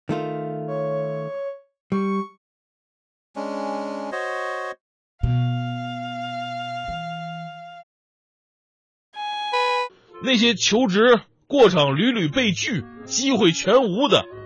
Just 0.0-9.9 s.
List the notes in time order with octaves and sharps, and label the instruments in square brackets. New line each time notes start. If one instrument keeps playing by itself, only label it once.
[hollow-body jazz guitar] D#3 A3 F4
[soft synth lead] C#5
[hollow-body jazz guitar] G3 [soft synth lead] C#6
[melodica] G#3 C#4 D4
F#4 C5 C#5 D#5
[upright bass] B2 [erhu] F5
[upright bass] E3
[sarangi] G#5
[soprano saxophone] B4